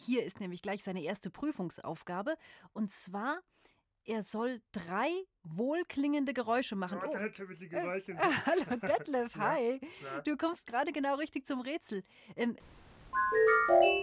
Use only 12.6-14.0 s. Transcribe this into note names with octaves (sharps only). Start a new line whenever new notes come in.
C6 F#6 G#6
A4 B4 G#6 A#6
D6 D#6 F6 A6 A#6 C#7
F4 C#5 D5 E5 F5 G5
G4 E7 F#7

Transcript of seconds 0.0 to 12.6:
Hier ist nämlich gleich seine erste Prüfungsaufgabe. Und zwar, er soll drei wohlklingende Geräusche machen. Warte, halt ein bisschen Geräusche. Äh, hallo Detlef, hi. na? Du kommst gerade genau richtig zum Rätsel. Ähm,